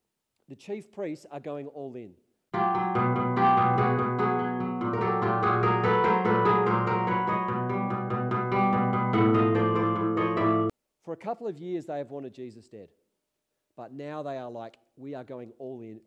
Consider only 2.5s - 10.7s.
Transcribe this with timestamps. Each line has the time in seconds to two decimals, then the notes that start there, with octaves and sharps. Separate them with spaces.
2.54 F#3 F4 G4
2.75 F#3
2.95 B2
3.16 B2
3.36 F#3 F4 G4
3.57 B2
3.78 B2 F#4 G#4
3.99 B2
4.19 F#3 F#4 G#4
4.39 F#3
4.60 F#3
4.81 A#2
4.93 A#4
5.01 F#3 G4 A4
5.22 A#2 F4 G4
5.43 A#2 F#4 G#4
5.63 F#3 G#4 A#4
5.83 F#3 A4 B4
6.04 F#3 A#4 C5
6.25 A#2 A4 B4
6.45 F#3 G#4 A#4
6.66 A#2 A#4 C5
6.87 F#3 A#4 C5
7.07 F#3 B4 C#5
7.27 F#3 C#5 D#5
7.48 B2
7.69 G3
7.90 B2
8.10 B2
8.31 B2
8.52 G3
8.73 B2
8.93 B2
9.13 A2 E5 F#5
9.34 F3 D#5 F5
9.55 F3 C5 D5
9.75 A2 C5 D5
9.96 A2
10.17 F3 C#5 D#5
10.37 A2 D5 E5